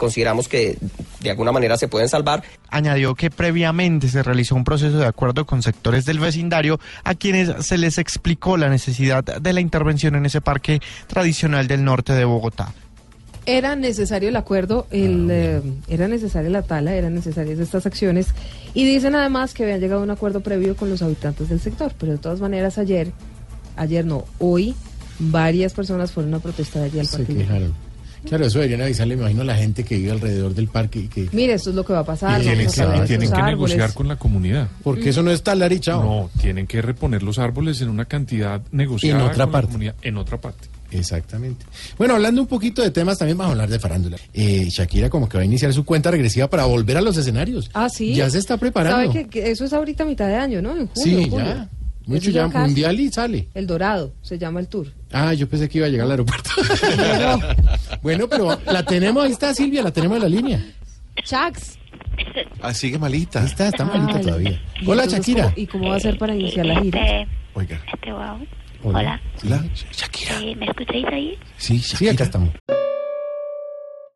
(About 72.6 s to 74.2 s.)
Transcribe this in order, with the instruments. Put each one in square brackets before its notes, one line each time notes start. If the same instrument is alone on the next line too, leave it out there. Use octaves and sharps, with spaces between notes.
[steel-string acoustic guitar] C#5 D5